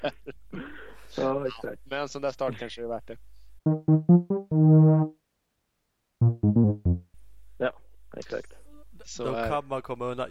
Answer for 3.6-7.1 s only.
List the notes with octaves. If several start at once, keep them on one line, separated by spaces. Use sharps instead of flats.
D#3
D#3
F3
G3
D#3
A#2
G#2
A#2
G#2
F2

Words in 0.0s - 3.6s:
här. ja, exakt. Men en sån där start kanske är värt det.